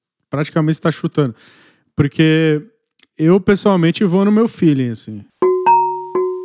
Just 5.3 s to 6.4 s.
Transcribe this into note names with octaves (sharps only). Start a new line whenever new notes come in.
F#4
A#5
F#4